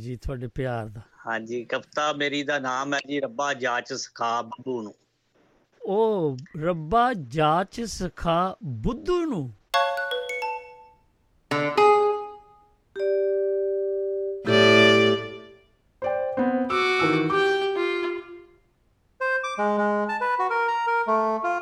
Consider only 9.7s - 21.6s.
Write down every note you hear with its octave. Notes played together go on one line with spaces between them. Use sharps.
C#5 F5 A5 C#6 F#6 G#6
F#6
B4
C#7
A5
D3
G#4
G4 D5
A2 E4 G4 A4 D5
C5 D5 G5
B3 C4
F#4 D6 E6
D#3 E3 E6
G4 G5 D6
F4
C5
D6
G#3
G#3
A5
B4
F#4
A#4
A#5
A#4
A3
F4